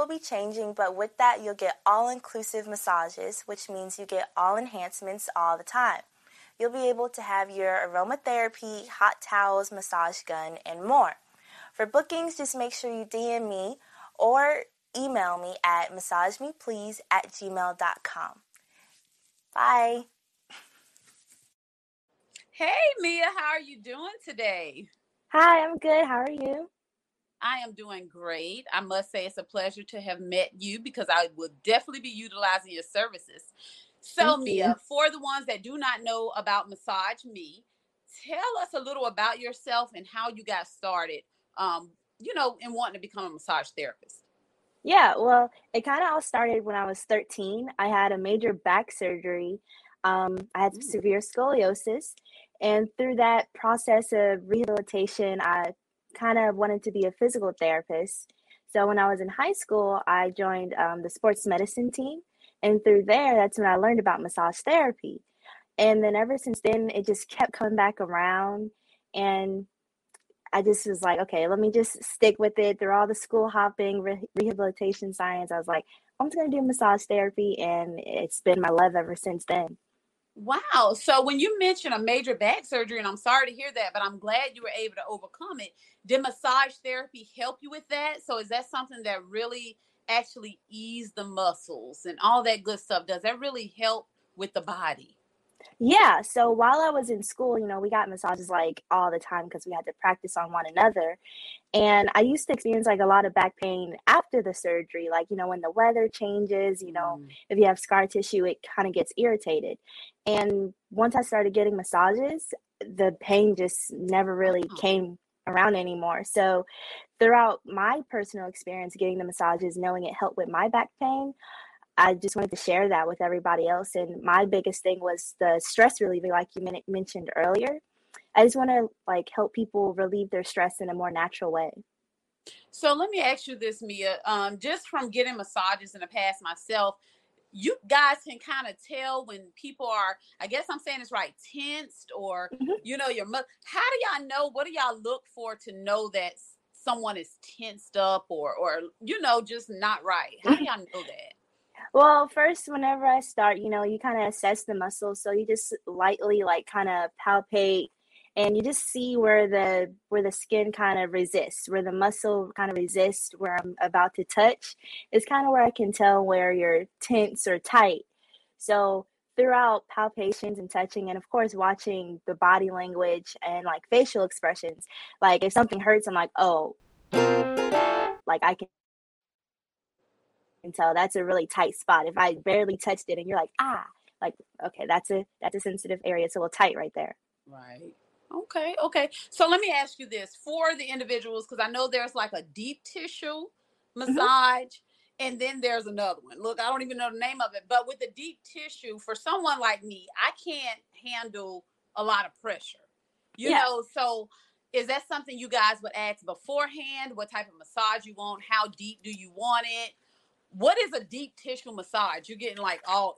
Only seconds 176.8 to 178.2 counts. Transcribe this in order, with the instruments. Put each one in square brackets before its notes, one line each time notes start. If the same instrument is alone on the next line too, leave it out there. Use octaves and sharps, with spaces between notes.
[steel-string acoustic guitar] B2 F4 A#4 [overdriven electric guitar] C4
[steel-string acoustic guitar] F4 G#4 A#4
[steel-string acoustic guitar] D4 E4 F4 [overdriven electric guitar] G4 A4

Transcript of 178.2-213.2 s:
like i can tell that's a really tight spot. If i barely touched it and you're like ah like okay that's a that's a sensitive area it's a little tight right there. Right Okay, okay. So let me ask you this for the individuals, because I know there's like a deep tissue mm-hmm. massage, mm-hmm. and then there's another one. Look, I don't even know the name of it, but with the deep tissue, for someone like me, I can't handle a lot of pressure. You yeah. know, so is that something you guys would ask beforehand? What type of massage you want? How deep do you want it? What is a deep tissue massage? You're getting like all